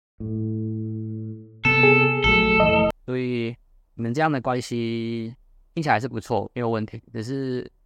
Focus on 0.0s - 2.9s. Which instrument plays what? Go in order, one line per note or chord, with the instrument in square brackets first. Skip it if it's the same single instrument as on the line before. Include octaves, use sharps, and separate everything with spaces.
[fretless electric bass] A2
[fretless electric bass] C3 B3 [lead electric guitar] A4
[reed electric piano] G#4
[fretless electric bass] A#1 F#3 A3 [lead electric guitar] A4
[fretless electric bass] F1 E3 A3 [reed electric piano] D#5